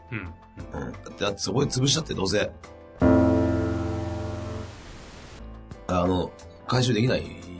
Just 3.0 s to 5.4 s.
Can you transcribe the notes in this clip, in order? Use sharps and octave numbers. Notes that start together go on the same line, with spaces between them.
F2 A2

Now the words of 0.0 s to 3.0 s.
うん。うん。だって、そこで潰しちゃってどうせ、